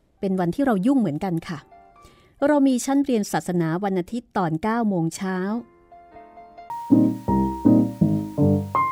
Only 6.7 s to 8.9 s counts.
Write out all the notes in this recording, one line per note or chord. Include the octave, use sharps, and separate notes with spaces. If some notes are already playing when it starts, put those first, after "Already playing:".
Already playing: A#5
A#2 G3 C4 D#4
C2 A#5
A#2 G3 C4 D#4
G#1
G2 D3
C6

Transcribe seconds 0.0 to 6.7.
เป็นวันที่เรายุ่งเหมือนกันค่ะ เรามีชั้นเรียนศาสนาวันอาทิตย์ตอน9โมงเช้า